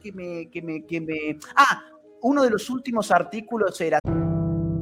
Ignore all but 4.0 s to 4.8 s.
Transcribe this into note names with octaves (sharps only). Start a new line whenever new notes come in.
G1 C2 E3